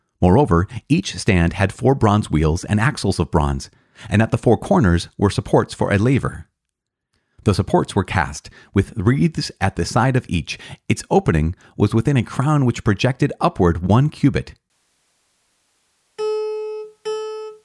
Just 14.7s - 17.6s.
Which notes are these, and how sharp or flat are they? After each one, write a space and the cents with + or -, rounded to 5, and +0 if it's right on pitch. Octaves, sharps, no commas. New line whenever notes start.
A4 -40
A4 -25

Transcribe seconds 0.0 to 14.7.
Moreover, each stand had four bronze wheels and axles of bronze, and at the four corners were supports for a laver. The supports were cast, with wreaths at the side of each. Its opening was within a crown which projected upward one cubit.